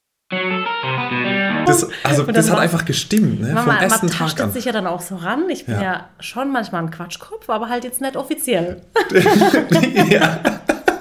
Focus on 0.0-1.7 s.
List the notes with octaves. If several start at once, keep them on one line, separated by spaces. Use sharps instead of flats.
F#3
A4
A#4
C3
B3
B2
G3
D#2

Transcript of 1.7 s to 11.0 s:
Das, also das hat einfach gestimmt, ne? Man, Vom man, man Tag tastet an. sich ja dann auch so ran. Ich bin ja, Ja. schon manchmal ein Quatschkopf, aber halt jetzt nicht offiziell. ja.